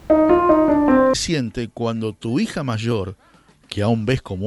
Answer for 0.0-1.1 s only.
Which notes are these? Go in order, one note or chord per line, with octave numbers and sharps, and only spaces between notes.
D#4
F4
D#4
D4
C4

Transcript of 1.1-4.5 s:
siente cuando tu hija mayor, que aún ves como